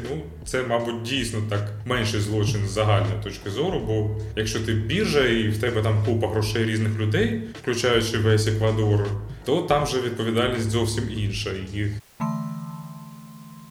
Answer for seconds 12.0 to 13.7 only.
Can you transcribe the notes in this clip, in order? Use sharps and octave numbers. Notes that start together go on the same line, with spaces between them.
D3 E3 A3 C6